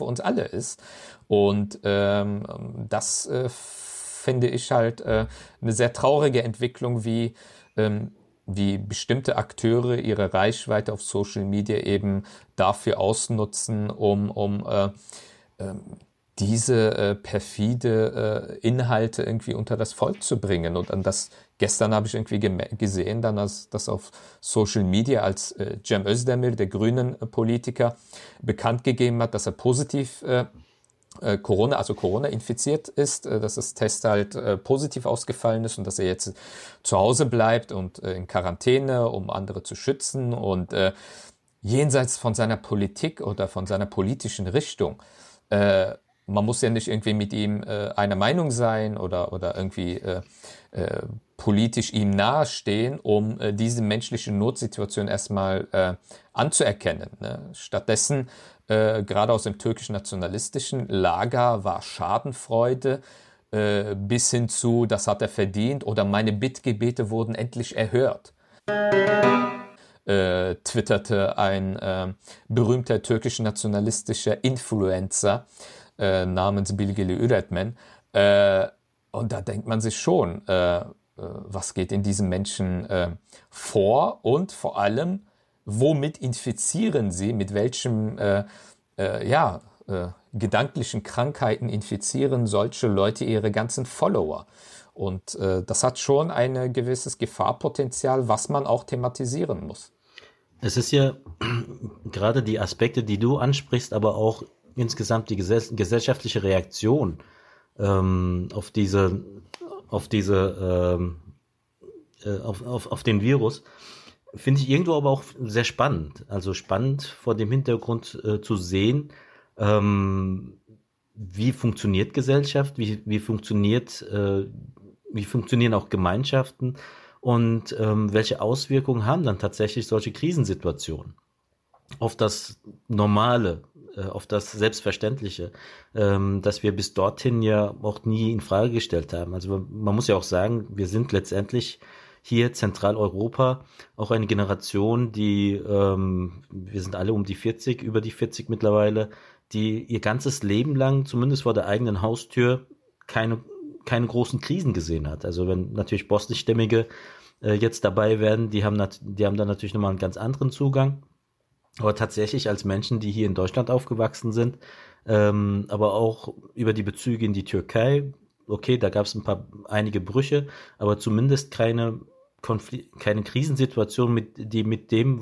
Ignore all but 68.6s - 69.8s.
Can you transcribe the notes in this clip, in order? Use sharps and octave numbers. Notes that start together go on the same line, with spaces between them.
G#3
G3
G#3
G3 B3